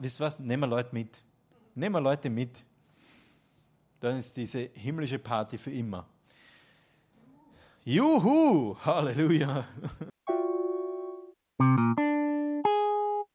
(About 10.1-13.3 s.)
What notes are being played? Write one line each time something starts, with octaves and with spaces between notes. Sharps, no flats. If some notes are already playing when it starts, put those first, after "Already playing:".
F4 F#4 D5 E5 G5 C#6
C3
A#2
D4
G#4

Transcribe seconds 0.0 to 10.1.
Wisst was? Nehmen wir Leute mit. Nehmen wir Leute mit dann ist diese himmlische Party für immer. Juhu, Halleluja.